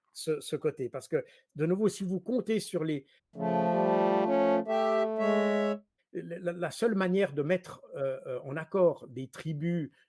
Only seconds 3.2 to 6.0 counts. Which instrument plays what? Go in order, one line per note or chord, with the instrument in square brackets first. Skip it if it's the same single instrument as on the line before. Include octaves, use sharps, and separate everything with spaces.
[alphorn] C#3 [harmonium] F3 A3
[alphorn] G3
C#4
[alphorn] A3 [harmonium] G4 E5
[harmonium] G#3 C#5 E5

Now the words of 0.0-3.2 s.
ce, côté. Parce que, de nouveau, si vous comptez sur les,